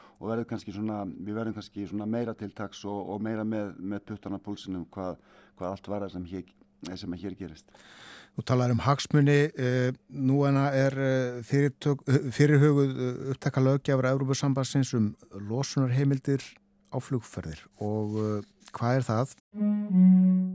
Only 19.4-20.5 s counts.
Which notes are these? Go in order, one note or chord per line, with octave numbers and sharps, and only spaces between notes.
G#3
F#3